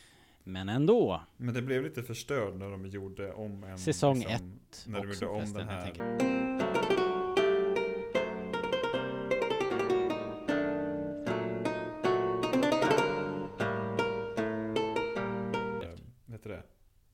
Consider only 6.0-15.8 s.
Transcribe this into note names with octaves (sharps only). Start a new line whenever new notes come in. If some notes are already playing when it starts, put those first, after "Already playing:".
Already playing: A#2 G3 A#3
C4
G2 F#3 A3
A#4
A4
G4
F#4
G2 F#3 A3 G4
A#4
F#2 D#3 F#3 A3 C5
A#4
A#4
C5
A#4
C3 G3 A#3 C5
C5
A#4
A4
G4
A2 G3 A#3 F#4
G4
F#4
D#4
F#2 D#3 A3 D4
A#2 F#3 A3
D#4
A#2 F#3 A3 F#4
D#4
C4
D4
D#4
G2 D3 F#3 A#3 A#4
A4
A#4
A2 G3 A#3
A#4
A2 A3
A4
A#4
A#2 G3 A#3
A#4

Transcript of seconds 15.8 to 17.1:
eh. Vet du det?